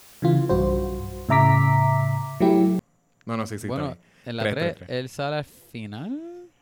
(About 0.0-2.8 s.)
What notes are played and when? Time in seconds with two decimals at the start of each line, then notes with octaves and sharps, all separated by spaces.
0.22 C#3 E3 F4
0.49 B1 G2 F#4 C5
1.29 A2 C#3 E5 A#5 D6 B6
2.40 F#3 A3 E4 G4